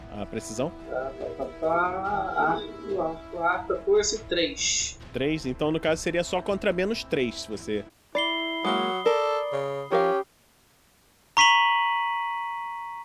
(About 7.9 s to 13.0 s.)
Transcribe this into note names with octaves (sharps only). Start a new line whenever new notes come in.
E4 D5 B5 C7 G7
F#3 G#3 A#3 D#6 G7
A4 A#4 D5
C#3
F3 C#4 G4 A#4 F5
A#5 C#6 B6 D#7 F#7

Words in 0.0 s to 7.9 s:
a precisão? Tá, tá, tá. Arco, arco, arco, força 3. 3, então no caso seria só contra menos 3, se você...